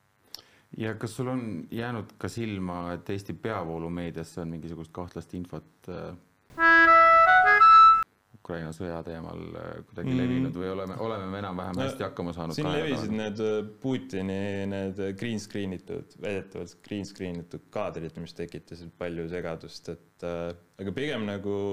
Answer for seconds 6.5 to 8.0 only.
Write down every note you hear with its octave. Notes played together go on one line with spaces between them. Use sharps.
E4
E5
F#5
G#4
E6